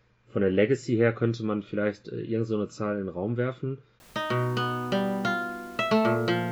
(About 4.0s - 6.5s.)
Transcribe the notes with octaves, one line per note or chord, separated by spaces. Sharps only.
D#4
B2
B3
G3
F4
E5
A3
A#2
F3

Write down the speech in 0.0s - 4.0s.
von der Legacy her könnte man vielleicht äh, irgendeine so Zahl in den Raum werfen.